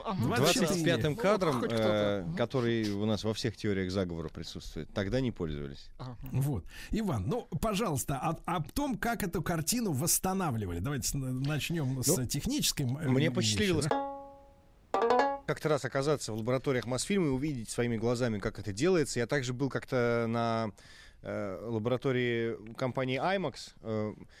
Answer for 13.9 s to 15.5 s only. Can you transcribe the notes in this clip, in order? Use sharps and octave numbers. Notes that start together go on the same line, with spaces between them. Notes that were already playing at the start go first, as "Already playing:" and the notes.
C#4
G3
A#3
B3
C#4